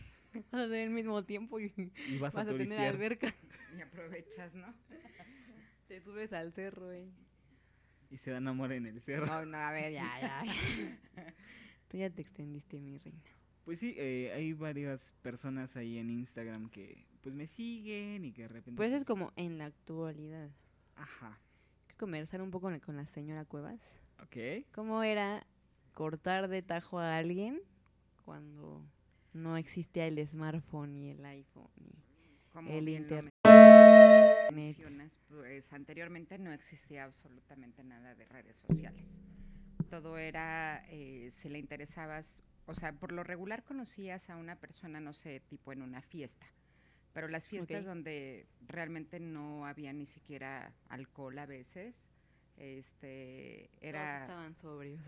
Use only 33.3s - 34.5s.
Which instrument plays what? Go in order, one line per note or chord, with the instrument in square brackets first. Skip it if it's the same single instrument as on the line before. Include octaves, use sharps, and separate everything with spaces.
[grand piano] A3 E5 [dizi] D#5